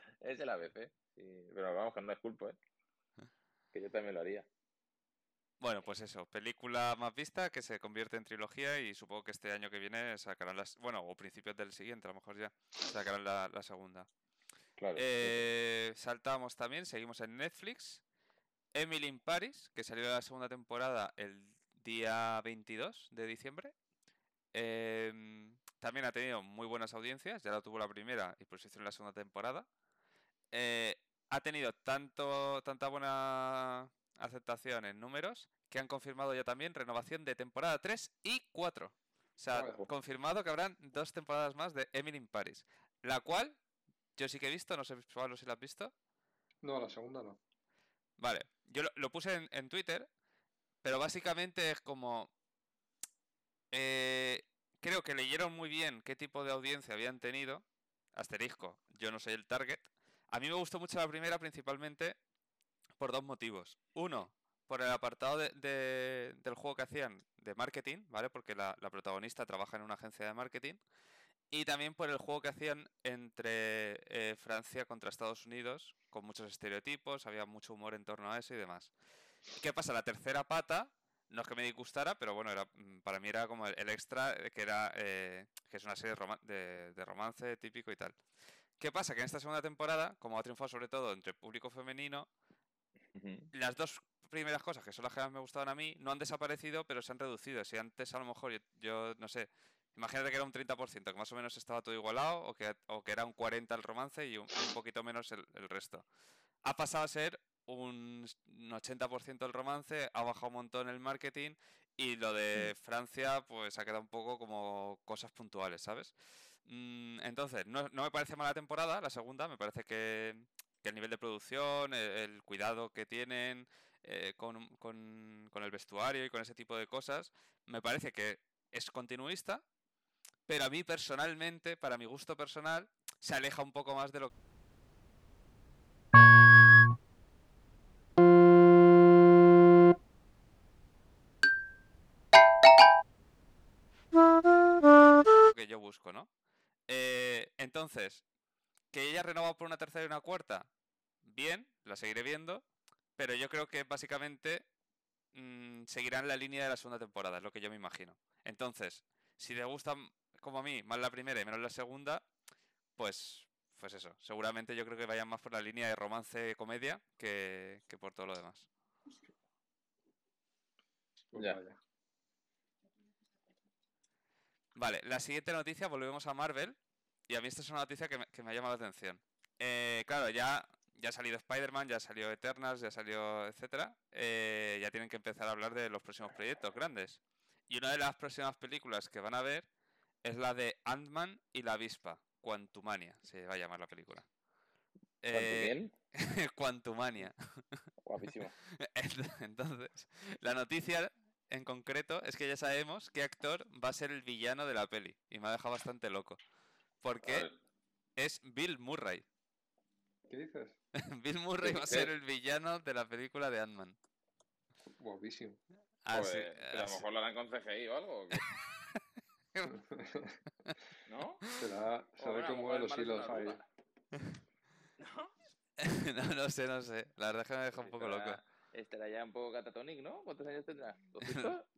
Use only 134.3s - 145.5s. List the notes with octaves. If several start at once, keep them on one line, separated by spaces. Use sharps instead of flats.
A#2 C#6 G#6
F3 F4
G6
E5 G5 A5 B5 G6 C7
E5 G5 A#5
G5 G#5 B5 G6
E4
F4
D4
A4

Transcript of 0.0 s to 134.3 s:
es el ABC. sí, pero vamos, que no es culpa, ¿eh? Que yo también lo haría. Bueno, pues eso, película más vista que se convierte en trilogía y supongo que este año que viene sacarán las... Bueno, o principios del siguiente, a lo mejor ya, sacarán la, la segunda. Claro. Eh, saltamos también, seguimos en Netflix. Emily in Paris, que salió la segunda temporada el día 22 de diciembre. Em, también ha tenido muy buenas audiencias, ya la tuvo la primera y por eso hicieron la segunda temporada. Eh, ha tenido tanto, tanta buena aceptación en números que han confirmado ya también renovación de temporada 3 y 4. O sea, Ojo. confirmado que habrán dos temporadas más de Emily in Paris. La cual yo sí que he visto, no sé Pablo si la has visto. No, la segunda no. Vale, yo lo, puse en, en Twitter, pero básicamente es como... eh, creo que leyeron muy bien qué tipo de audiencia habían tenido. Asterisco, yo no soy el target. A mí me gustó mucho la primera principalmente por dos motivos. Uno, por el apartado de- de- del juego que hacían de marketing, ¿vale? Porque la, la protagonista trabaja en una agencia de marketing. Y también por el juego que hacían entre eh, Francia contra Estados Unidos, con muchos estereotipos, había mucho humor en torno a eso y demás. ¿Qué pasa? La tercera pata, no es que me disgustara, pero bueno, era, mm, para mí era como el, extra, eh, que era eh, que es una serie de, roma- de- de romance típico y tal. ¿Qué pasa? Que en esta segunda temporada, como ha triunfado sobre todo entre el público femenino, Ujú. las dos primeras cosas, que son las que más me gustaban a mí, no han desaparecido, pero se han reducido. Si antes a lo mejor yo, yo, no sé, imagínate que era un 30%, que más o menos estaba todo igualado, o que, o que era un 40% el romance y un, un poquito menos el, el resto. Ha pasado a ser un un 80% el romance, ha bajado un montón el marketing y lo de Francia pues ha quedado un poco como cosas puntuales, ¿sabes? Mm, entonces, no, no me parece mala temporada, la segunda, me parece que, que el nivel de producción, el, el cuidado que tienen eh, con, con- con el vestuario y con ese tipo de cosas, me parece que es continuista, pero a mí personalmente, para mi gusto personal, se aleja un poco más de lo